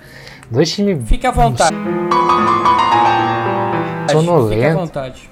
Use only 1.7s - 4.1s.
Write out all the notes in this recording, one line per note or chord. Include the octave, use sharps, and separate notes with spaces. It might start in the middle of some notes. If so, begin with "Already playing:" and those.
Already playing: E3 G#3
F3
B3 B5 C#6
C#6 D#6
A2
C6 D6
B3 B5 C#6
A#5 C6
A#2 G#5 A#5
G5 A5
A#2
G3
E3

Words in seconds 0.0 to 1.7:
Dois times Fique à vontade.